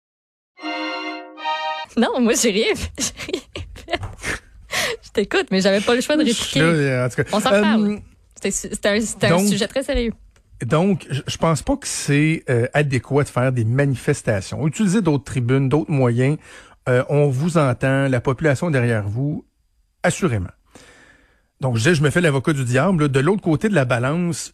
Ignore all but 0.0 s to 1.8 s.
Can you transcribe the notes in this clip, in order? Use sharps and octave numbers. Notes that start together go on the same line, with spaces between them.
D#4 F#4 C5 F5 F6 C7
D#5 G5 A#5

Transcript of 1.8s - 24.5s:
Non, moi, j'ai rien fait. Je t'écoute, mais j'avais pas le choix de répliquer. Là, euh, en tout cas. On s'en Euh, reparle. C'était c'était un, un donc- sujet très sérieux. Donc, je, pense pas que c'est euh, adéquat de faire des manifestations. Utilisez d'autres tribunes, d'autres moyens. Euh, on vous entend, la population derrière vous, assurément. Donc, je disais, je me fais l'avocat du diable. là. De l'autre côté de la balance,